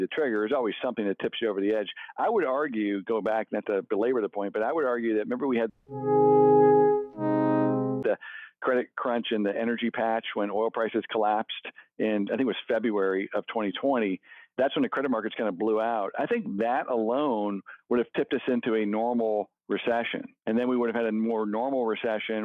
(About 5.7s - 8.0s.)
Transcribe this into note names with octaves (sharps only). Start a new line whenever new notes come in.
C3 D#3 C4 G#4
C3 G#3 C4 D#4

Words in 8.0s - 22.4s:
the credit crunch and the energy patch when oil prices collapsed in, I think it was February of 2020 that's when the credit markets kind of blew out. I think that alone would have tipped us into a normal recession. And then we would have had a more normal recession